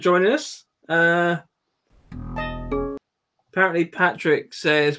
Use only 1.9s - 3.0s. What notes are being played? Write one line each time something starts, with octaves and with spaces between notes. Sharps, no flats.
E1
D#5 A5
C#4 G#4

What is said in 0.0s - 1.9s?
joining us. Uh,